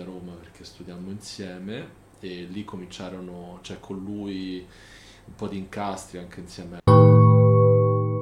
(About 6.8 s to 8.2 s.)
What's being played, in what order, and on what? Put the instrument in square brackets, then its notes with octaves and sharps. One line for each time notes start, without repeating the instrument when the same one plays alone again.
[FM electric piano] A2 D#3 G4 B4 C#6